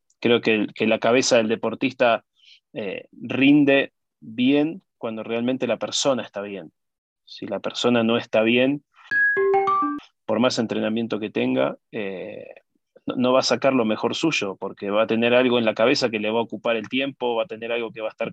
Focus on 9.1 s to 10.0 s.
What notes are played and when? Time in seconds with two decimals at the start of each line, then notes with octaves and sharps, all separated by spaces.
9.11 G#6
9.37 G4
9.54 G5
9.67 D6
9.82 D4